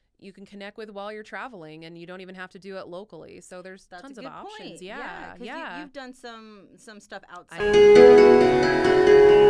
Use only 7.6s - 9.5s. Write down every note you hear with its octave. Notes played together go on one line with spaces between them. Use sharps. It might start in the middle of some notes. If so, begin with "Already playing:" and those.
Already playing: G#3 G#5
G#4
B3 E4
F#4
C#3 F#4
E4
C#3 F#4
G#4
G#3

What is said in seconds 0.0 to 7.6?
you can connect with while you're traveling and you don't even have to do it locally. So there's That's tons of options. point. Yeah. 'cause Yeah. You, have done some some stuff outside.